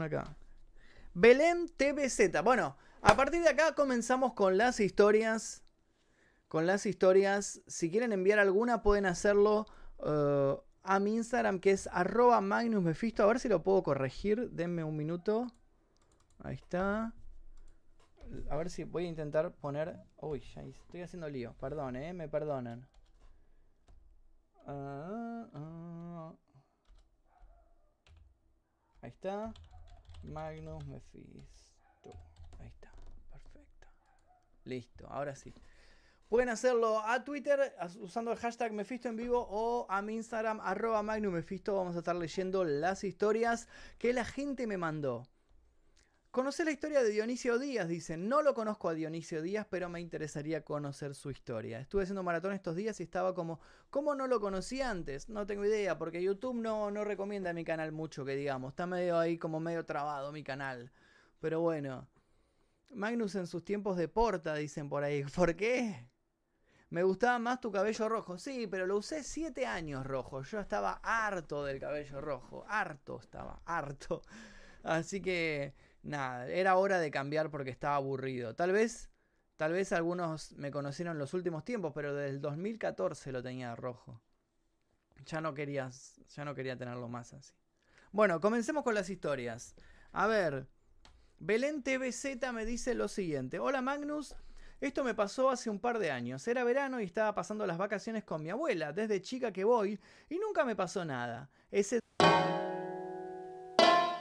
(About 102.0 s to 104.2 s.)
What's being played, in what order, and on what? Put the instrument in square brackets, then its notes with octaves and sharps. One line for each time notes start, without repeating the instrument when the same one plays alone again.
[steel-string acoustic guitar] E3 F#4 G#4 [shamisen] F#3 D#4
[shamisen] E4 F4